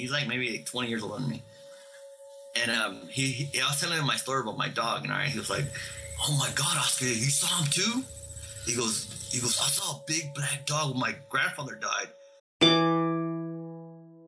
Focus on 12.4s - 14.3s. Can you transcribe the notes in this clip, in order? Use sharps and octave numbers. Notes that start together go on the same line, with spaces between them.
E3 D6